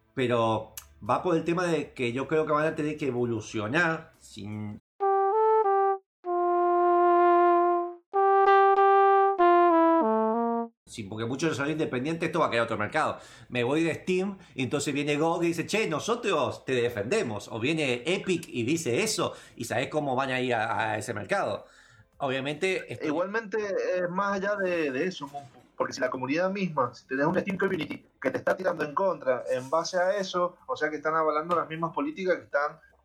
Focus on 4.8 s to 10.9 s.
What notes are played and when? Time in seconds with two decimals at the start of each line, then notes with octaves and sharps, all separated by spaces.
5.01 G4
5.33 A4
5.64 G4
6.27 F4
8.14 G4
8.46 G4
8.76 G4
9.39 F4
9.71 E4
10.02 A3
10.34 A#3